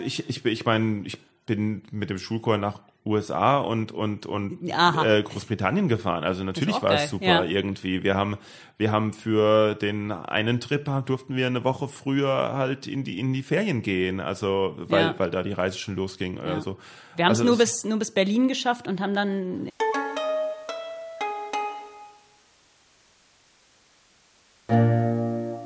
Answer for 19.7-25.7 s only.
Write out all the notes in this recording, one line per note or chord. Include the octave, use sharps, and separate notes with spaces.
A4
C#4
D#5
E5
G#4
G#4
A#2 A#3 D4